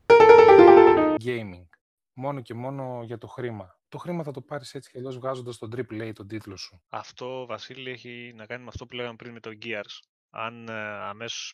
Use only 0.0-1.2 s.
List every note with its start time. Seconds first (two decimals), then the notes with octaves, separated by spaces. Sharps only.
0.10 A#4
0.20 A4
0.29 A#4
0.38 A4
0.48 G4
0.58 F4
0.67 G4
0.77 A4
0.87 A4
0.97 D#4